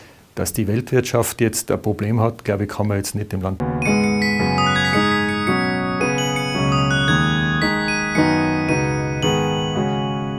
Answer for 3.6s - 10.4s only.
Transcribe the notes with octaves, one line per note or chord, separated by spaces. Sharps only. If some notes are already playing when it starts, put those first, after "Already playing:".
Already playing: D#2 C#3 B3 F#4
D#7
G#2 G#3 B3 C#7
C#7
B6
F#2 C#3 B3
D#6
F#6
G#6
B6
G#2 G#3 D#4 C#7
B6
C#7
B2 F#3 C#4 F#4 C#7
C#3 B3 G#4 D#7
F#7
C#7
C#2 B2 F#3 C#4
D#6
F#6
D#2 D#3 G#3 G#6
D#3 G#3 D#4 B6
D#7
F#2 D#3 B3 D#4 C#7
C#2 B2 B3 D#4 D#7
G#2 D#3 B3 G#4 F#7
C#3 G#3 C#4 F#4